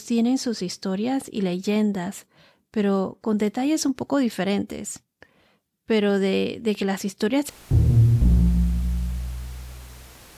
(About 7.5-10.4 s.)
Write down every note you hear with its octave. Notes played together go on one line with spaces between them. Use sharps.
D#2 A2 C3
A#2
B1 F3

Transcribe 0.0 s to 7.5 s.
tienen sus historias y leyendas, pero con detalles un poco diferentes. Pero de, de que las historias